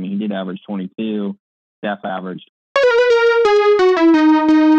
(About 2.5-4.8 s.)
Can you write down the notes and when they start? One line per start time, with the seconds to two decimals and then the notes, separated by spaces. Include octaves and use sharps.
2.76 C#5
2.83 B4
2.91 A#4
2.98 B4
3.10 A#4
3.45 G#4
3.79 F#4
3.97 E4
4.14 D#4
4.48 D#4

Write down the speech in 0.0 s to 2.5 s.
mean he did average 22, Steph averaged